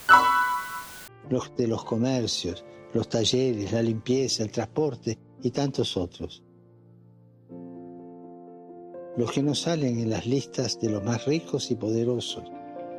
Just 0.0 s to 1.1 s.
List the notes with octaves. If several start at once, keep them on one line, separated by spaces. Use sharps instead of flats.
B5 C#6 E6 F#6